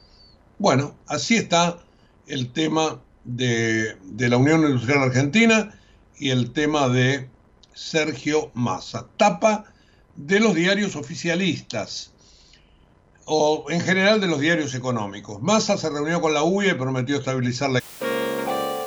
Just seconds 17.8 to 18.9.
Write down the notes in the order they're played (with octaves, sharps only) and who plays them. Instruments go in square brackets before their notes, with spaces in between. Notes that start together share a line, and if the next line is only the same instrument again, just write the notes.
[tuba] C#2 [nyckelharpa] A#3 A#4 [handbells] C5 C#6
[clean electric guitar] A4 F#5 G5 [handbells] C5 [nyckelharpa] D5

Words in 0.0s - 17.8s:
Bueno, así está el tema de, la Unión Industrial Argentina y el tema de Sergio Massa. Tapa de los diarios oficialistas o en general de los diarios económicos. Massa se reunió con la UIA y prometió estabilizar la